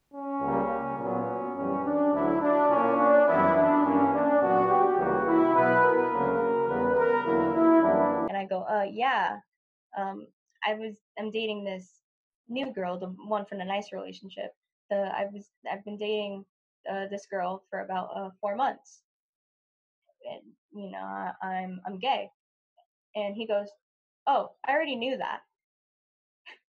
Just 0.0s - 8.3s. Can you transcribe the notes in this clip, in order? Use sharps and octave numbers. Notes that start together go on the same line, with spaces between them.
C#4
C#2 C#3 G3 A#3
A#2 F#3 B3 C#4
F#2 E3 G3 C#4
D4
D2 D3 F#3 E4
D4
A#2 A#3 C#4
D4
F#2 E3 G3 B3 E4
D4
G2 E3 A#3 C#4
D4
A#2 F#3 B3 F#4
G4
C#2 C#3 E3 G3 A#3 F#4
E4
B2 F#3 B3 B4
A#4
D2 C#3 F#3 A#3
E2 C#3 G3 B3 B4
A#4
E2 D3 F#3 A#3 E4
E4
F#2 E3 G3 A#3 D4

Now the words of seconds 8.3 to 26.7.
And I go, uh yeah. Um I was I'm dating this new girl, the one from the nice relationship. The I was I've been dating uh, this girl for about uh, four months. And you know, I, I'm I'm gay. And he goes, Oh, I already knew that.